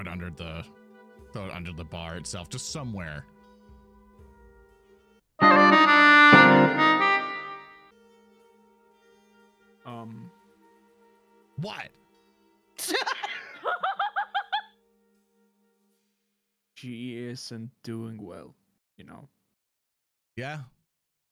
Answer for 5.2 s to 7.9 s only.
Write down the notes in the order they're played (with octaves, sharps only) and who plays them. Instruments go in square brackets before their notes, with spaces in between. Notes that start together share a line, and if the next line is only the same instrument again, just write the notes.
[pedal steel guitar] G3 D4 F4 [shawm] D#5
[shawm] C5
D5
D#4
D4
[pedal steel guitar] D3 G3 C4 F4 A#4
[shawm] D#4
G4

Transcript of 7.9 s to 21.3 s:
Um, What? she isn't doing well. You know. Yeah.